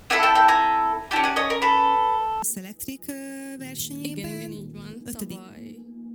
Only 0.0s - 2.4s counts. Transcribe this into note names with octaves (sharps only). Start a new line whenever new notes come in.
C4 E4 A4 F#5 G#5
G5 A5
G5 A5
G#5 A#5
C#4 E4 G4 G5 A5
F#5 G#5
C#5 D#5
A#4
A4 B4